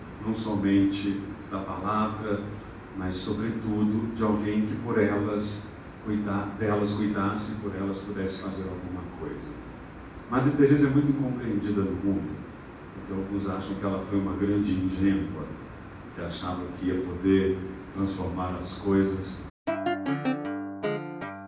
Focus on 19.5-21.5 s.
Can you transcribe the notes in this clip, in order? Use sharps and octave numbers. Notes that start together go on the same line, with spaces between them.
G2 E4
F4
D3 F3 C#4
C4
G2
D3 F3 G#3
G2 G3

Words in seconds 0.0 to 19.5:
não somente da palavra, mas sobretudo de alguém que por elas cuidar, delas cuidasse e por elas pudesse fazer alguma coisa. Madre Teresa é muito incompreendida no mundo, porque alguns acham que ela foi uma grande ingênua, que achava que ia poder transformar as coisas